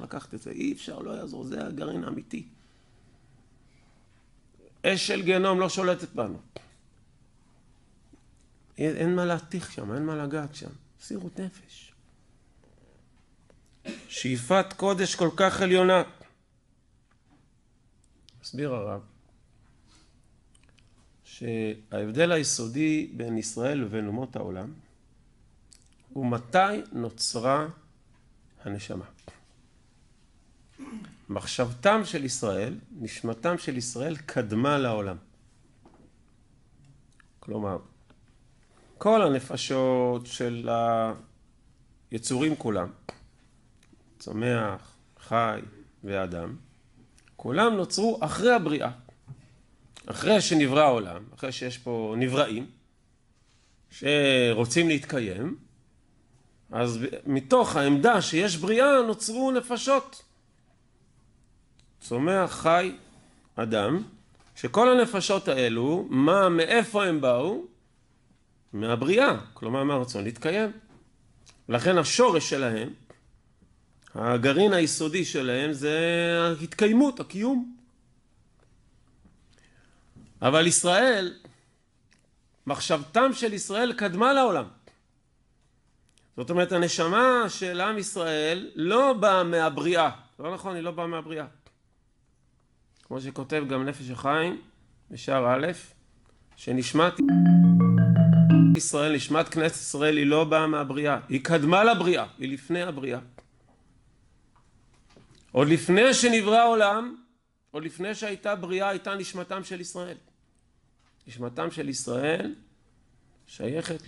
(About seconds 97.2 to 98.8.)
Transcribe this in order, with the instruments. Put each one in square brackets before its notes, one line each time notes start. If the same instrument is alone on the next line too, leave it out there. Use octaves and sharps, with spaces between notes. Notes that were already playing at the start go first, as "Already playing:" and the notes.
Already playing: [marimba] C#4 D#4
F3
F3
A#2
A#2
E3
E3
E3
E3 C#4 D#4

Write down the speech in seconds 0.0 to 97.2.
לקחת את זה, אי אפשר, לא יעזור, זה הגרעין האמיתי. אש של גיהנום לא שולטת בנו. אין, אין מה להתיך שם, אין מה לגעת שם. סירות נפש. שאיפת קודש כל כך עליונה. מסביר הרב, שההבדל היסודי בין ישראל ובין אומות העולם הוא מתי נוצרה הנשמה. מחשבתם של ישראל, נשמתם של ישראל קדמה לעולם. כלומר, כל הנפשות של היצורים כולם, צומח, חי ואדם, כולם נוצרו אחרי הבריאה. אחרי שנברא העולם, אחרי שיש פה נבראים, שרוצים להתקיים, אז מתוך העמדה שיש בריאה נוצרו נפשות. צומח, חי, אדם, שכל הנפשות האלו, מה, מאיפה הם באו? מהבריאה, כלומר מהרצון להתקיים. לכן השורש שלהם, הגרעין היסודי שלהם זה ההתקיימות, הקיום. אבל ישראל, מחשבתם של ישראל קדמה לעולם. זאת אומרת, הנשמה של עם ישראל לא באה מהבריאה. לא נכון, היא לא באה מהבריאה. כמו שכותב גם נפש החיים בשער א', שנשמת